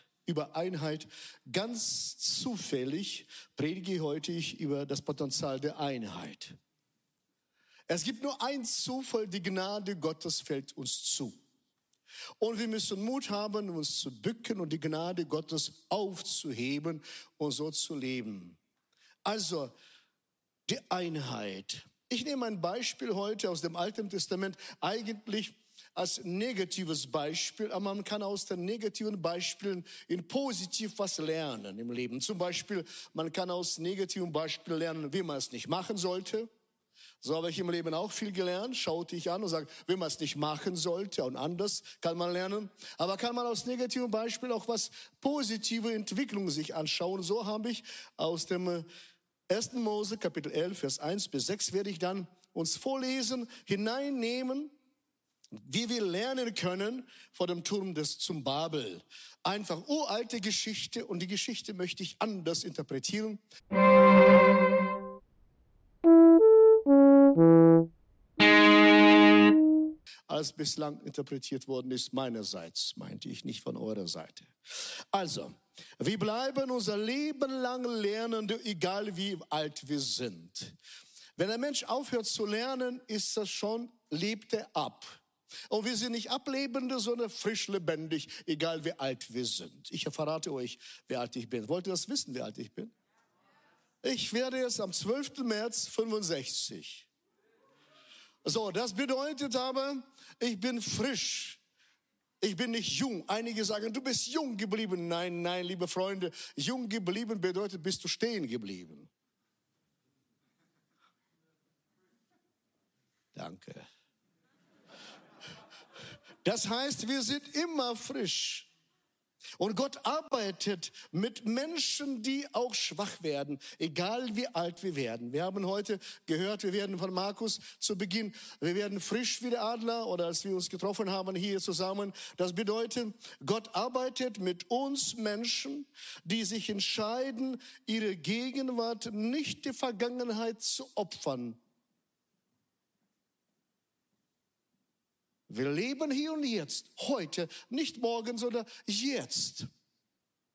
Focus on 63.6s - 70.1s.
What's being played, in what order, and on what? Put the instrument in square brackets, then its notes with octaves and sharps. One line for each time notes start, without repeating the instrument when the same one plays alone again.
[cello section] G3 C5
[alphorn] E4
A4
C#4
E3
[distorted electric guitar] G#3 [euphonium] D#4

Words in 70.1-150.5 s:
als bislang interpretiert worden ist meinerseits, meinte ich nicht von eurer Seite. Also, wir bleiben unser Leben lang Lernende, egal wie alt wir sind. Wenn ein Mensch aufhört zu lernen, ist das schon, lebt er ab. Und wir sind nicht Ablebende, sondern frisch lebendig, egal wie alt wir sind. Ich verrate euch, wie alt ich bin. Wollt ihr das wissen, wie alt ich bin? Ich werde jetzt am 12. März 65. So, das bedeutet aber, ich bin frisch. Ich bin nicht jung. Einige sagen, du bist jung geblieben. Nein, nein, liebe Freunde, jung geblieben bedeutet, bist du stehen geblieben. Danke. Das heißt, wir sind immer frisch. Und Gott arbeitet mit Menschen, die auch schwach werden, egal wie alt wir werden. Wir haben heute gehört, wir werden von Markus zu Beginn, wir werden frisch wie der Adler oder als wir uns getroffen haben hier zusammen. Das bedeutet, Gott arbeitet mit uns Menschen, die sich entscheiden, ihre Gegenwart nicht der Vergangenheit zu opfern, Wir leben hier und jetzt, heute, nicht morgen, sondern jetzt.